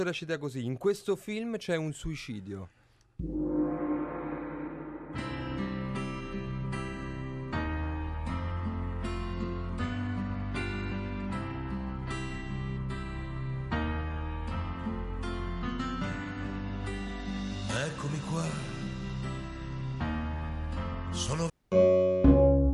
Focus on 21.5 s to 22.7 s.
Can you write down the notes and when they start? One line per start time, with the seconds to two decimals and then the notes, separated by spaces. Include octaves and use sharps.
21.72 F#2
22.24 C#2 C#4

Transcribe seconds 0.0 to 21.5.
recita così: In questo film c'è un suicidio. Sono